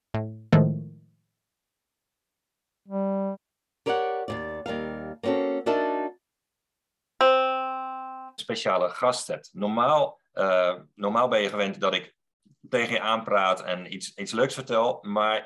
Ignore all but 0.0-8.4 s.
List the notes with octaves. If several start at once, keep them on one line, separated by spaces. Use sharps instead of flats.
A2
A2 D#3 F3 G#3 A3
G3
G4 A#4 C#5 D5 F5 F#5
D#2 A#2 D5
D#2 G3 A#4 F5
A#3 C4 C#4 F#4 A4
D4 D#4 F#4 A#4 E5 A5
C4